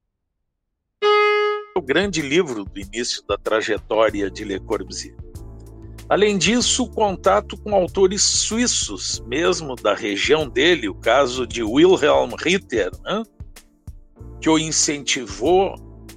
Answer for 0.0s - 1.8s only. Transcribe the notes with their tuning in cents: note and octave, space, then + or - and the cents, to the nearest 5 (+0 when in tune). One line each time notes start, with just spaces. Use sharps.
G#4 +10